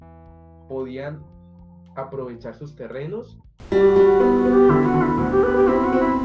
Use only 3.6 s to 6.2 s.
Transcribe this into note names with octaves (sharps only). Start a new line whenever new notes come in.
G3 F#4
G4
F#4
G3
F#4
B3 E4
F#4
B3
G4
D3 E4
F#4
D3
E4
D2 F#4
G4
B3 B4
G4
C4 E4
F#4
C4
E4